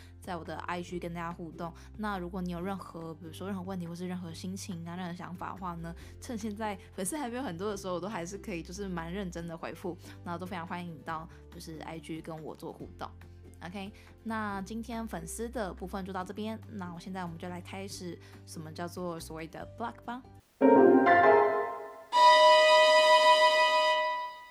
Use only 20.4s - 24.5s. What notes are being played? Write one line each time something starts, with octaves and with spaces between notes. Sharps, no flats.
A3 C4 C#4 A#4
C4 F4 G4
F5 C6 A6 B6
G#4 A#4 E5 G#5 C6
D#5 B5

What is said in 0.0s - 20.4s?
在我的 IG 跟大家互动。那如果你有任何比如说任何问题或是任何心情啊、任何想法的话呢，趁现在粉丝还没有很多的时候，我都还是可以就是蛮认真的回复。那都非常欢迎你到就是 IG 跟我做互动。OK，那今天粉丝的部分就到这边。那我现在我们就来开始什么叫做所谓的 block 吧。